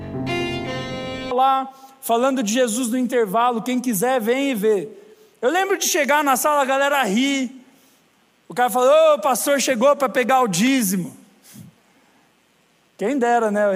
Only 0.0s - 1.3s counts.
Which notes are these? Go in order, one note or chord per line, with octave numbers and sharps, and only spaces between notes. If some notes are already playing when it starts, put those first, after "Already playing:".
Already playing: F#1
C3
F4
F#1
C3 C4
F2